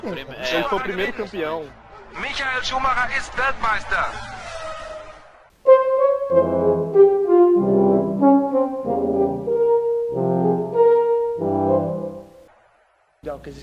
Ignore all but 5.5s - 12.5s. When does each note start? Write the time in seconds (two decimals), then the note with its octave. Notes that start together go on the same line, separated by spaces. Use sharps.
5.68 C5
5.99 C#5
6.31 F2 E3 G#3 C5
6.63 G#4
6.94 G4
7.26 F4
7.57 C#2 C3 E3 G3
7.90 E4
8.21 C#4
8.53 C4
8.84 E2 C#3 G3 A#3
9.16 G4
9.48 A#4
10.11 C2 C3 F3
10.42 G#4
10.74 A#4
11.38 G2 E3 G3
11.69 C5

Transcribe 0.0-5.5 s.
80. primeiro. Ele foi o primeiro campeão. Michael Schumacher ist Weltmeister.